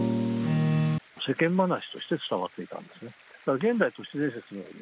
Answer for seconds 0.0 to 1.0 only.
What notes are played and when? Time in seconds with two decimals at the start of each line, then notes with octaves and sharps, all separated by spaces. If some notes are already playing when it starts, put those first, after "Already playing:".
Already playing: A#2 G3 A#3 C#4
0.41 D#3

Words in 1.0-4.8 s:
世間話として伝わっていたんですね。だから現代都市伝説におい